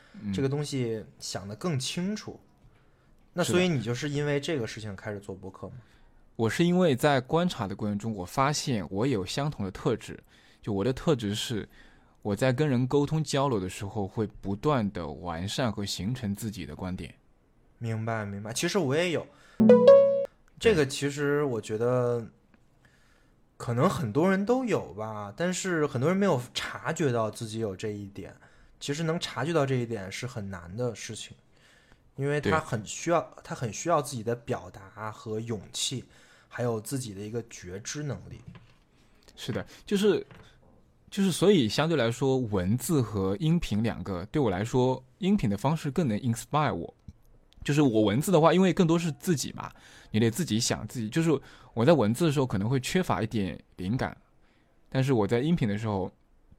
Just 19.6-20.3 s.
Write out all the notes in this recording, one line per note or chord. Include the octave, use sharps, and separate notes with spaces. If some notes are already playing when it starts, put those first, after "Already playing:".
Already playing: B2 F#3 A3
B4
C#5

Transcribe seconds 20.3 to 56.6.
这个，其实我觉得可能很多人都有吧，但是很多人没有察觉到自己有这一点。其实能察觉到这一点是很难的事情，因为他很需要，他很需要自己的表达和勇气，还有自己的一个觉知能力。是的，就是 就是，所以相对来说，文字和音频两个对我来说，音频的方式更能 inspire 我。就是我文字的话，因为更多是自己嘛，你得自己想自己。就是我在文字的时候可能会缺乏一点灵感，但是我在音频的时候，